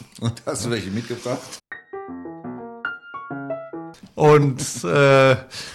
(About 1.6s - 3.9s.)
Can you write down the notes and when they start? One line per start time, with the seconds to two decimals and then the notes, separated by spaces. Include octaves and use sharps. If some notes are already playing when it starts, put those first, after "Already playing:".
1.72 A#6
1.93 G4
2.08 F2
2.25 E3
2.44 B1
2.58 A#3
2.85 F6
3.14 C#6
3.30 C#3
3.50 E5
3.73 E3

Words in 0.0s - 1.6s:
Und hast du welche mitgebracht?